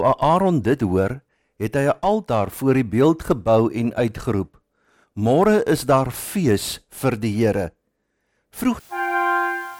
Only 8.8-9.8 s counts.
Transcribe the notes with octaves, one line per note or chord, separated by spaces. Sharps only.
F4 G5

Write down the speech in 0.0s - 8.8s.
Aaron dit hoor, het hy 'n altaar voor die beeld gebou en uitgeroep: "Môre is daar fees vir die Here." Vroeg